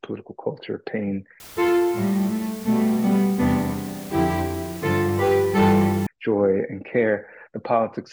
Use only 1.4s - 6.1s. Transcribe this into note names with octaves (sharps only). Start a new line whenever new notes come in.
F4 A4
A2 G3
A3
B2 G3 A3
G3 B3
E2 C3 G3 B3 D4
F2 D3 F3 E4 G4
G2 D3 F3 F4 A4
G4 B4
G2 E3 G3 F4 A4